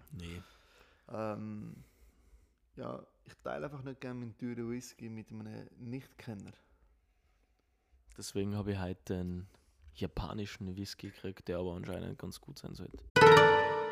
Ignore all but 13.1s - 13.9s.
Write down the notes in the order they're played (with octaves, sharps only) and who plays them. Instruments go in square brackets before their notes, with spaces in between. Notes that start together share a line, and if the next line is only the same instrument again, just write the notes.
[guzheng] B4
A4
A#4
A#5
D5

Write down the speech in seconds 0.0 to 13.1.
Nee. Ähm, ja, ich teile einfach nicht gerne meinen teuren Whisky mit einem Nichtkenner. Deswegen habe ich heute einen japanischen Whisky gekriegt, der aber anscheinend ganz gut sein sollte.